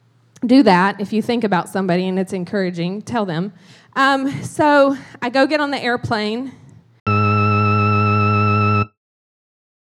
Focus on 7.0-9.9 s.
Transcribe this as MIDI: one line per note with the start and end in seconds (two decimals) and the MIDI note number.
7.07 8.82 44
7.07 8.82 88